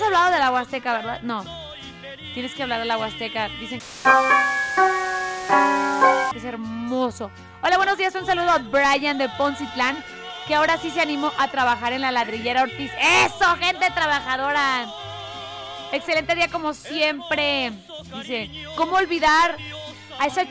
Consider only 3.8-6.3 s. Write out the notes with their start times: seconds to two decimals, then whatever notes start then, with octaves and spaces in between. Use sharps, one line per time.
4.05 C4 G5 D6
4.30 C#5
4.77 F#4
5.49 G3 C#4
6.01 C5 F#5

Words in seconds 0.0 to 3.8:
hablado de la Huasteca, ¿verdad? No. Tienes que hablar de la Huasteca. Dicen